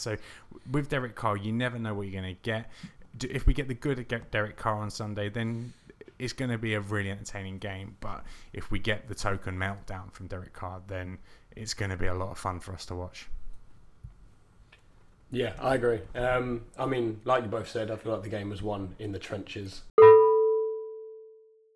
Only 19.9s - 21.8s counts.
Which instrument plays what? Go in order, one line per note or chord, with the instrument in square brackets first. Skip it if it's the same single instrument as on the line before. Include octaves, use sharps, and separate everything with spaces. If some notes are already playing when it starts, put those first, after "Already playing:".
[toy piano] A4 B5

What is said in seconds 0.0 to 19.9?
So with Derek Carr, you never know what you're going to get. If we get the good at Derek Carr on Sunday, then it's going to be a really entertaining game. But if we get the token meltdown from Derek Carr, then it's going to be a lot of fun for us to watch. Yeah, I agree. Um, I mean, like you both said, I feel like the game was won in the trenches.